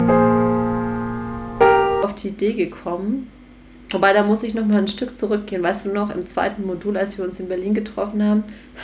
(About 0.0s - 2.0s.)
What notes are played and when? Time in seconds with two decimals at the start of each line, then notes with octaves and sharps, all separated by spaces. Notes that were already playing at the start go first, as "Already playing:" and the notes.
Already playing: A#2 F3
0.08 G#4 C5
1.61 G4 A#4